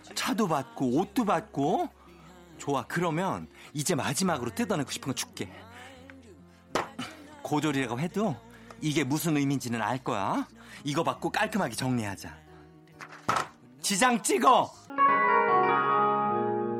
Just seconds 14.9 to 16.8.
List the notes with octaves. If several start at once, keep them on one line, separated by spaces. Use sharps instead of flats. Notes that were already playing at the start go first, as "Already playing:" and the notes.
Already playing: C#4
C#5
G#3 B4
A#4
C#2 F#4
A#4
G#4
G#3
A#2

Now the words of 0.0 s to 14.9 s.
차도 받고 옷도 받고. 좋아. 그러면 이제 마지막으로 뜯어내고 싶은 거 줄게. 고졸이라고 해도 이게 무슨 의미인지는 알 거야. 이거 받고 깔끔하게 정리하자. 지장 찍어.